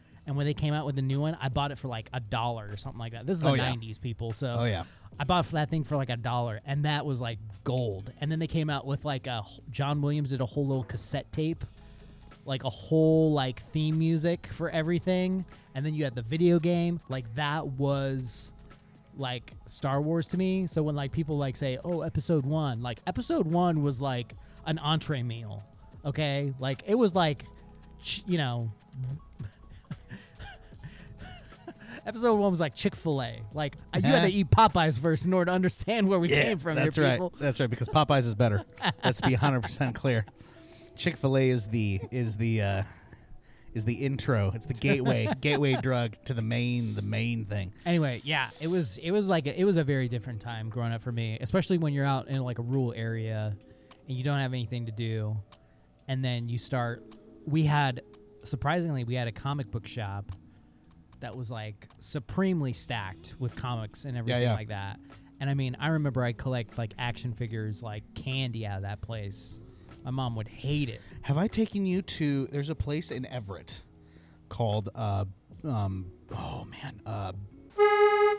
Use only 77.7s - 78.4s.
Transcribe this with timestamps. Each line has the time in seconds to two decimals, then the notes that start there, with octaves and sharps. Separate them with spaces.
77.78 G#4